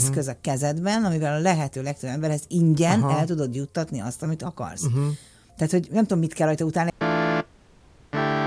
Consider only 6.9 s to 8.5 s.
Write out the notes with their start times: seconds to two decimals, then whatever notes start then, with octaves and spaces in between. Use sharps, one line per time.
7.01 E3 A3 D4 F4
8.13 D3 A3 E4 G4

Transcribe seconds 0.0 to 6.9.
eszköz a kezedben, amivel a lehető legtöbb emberhez ingyen Aha. el tudod juttatni azt, amit akarsz. Uh-huh. Tehát, hogy nem tudom, mit kell rajta utána.